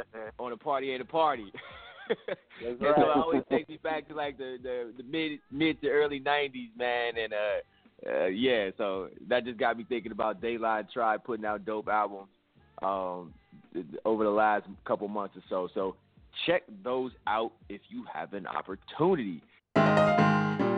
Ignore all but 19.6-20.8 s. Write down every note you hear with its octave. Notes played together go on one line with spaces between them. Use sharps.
G#2 D#3 G#3 E5
D#5
D#5
F5
G#2 D#3 G#3
A#2 G3